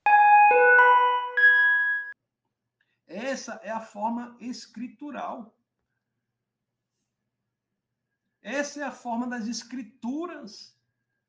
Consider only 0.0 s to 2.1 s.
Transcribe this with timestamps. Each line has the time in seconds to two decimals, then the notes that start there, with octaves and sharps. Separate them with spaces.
0.06 G#5
0.51 B4
0.79 B5
1.37 G#6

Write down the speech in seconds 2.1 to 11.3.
Essa é a forma escritural. Essa é a forma das escrituras.